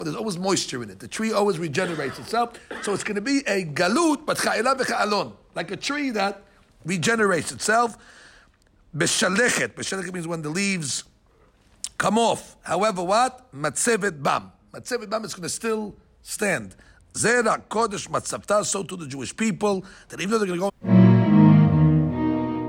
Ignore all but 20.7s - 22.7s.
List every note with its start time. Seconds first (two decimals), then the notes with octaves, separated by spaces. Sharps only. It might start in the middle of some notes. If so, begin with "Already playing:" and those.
20.84 A#2 F#3 A#3 E4
21.26 G#2 D#3 A#3
21.69 E2 D#3 A#3
22.10 B2 A#3 D#4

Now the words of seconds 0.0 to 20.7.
But there's always moisture in it. The tree always regenerates itself, so it's going to be a galut, but cha'ila like a tree that regenerates itself. Beshalechet. Beshalechet means when the leaves come off. However, what matzevet bam. Matzevet bam is going to still stand. Zera Kodesh Matzavta, so to the Jewish people, that even though they're going to go